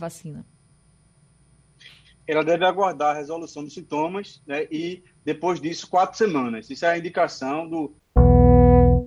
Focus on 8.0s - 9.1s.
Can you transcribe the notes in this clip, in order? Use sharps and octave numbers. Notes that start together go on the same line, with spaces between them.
B1 E2 B3